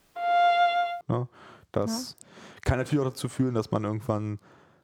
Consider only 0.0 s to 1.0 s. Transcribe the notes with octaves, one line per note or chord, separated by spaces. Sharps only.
F5